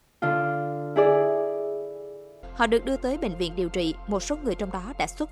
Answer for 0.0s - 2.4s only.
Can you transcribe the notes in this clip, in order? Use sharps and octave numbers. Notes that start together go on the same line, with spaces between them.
D3 F4
E4 G#4 D5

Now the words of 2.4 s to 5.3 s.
Họ được đưa tới bệnh viện điều trị, một số người trong đó đã xuất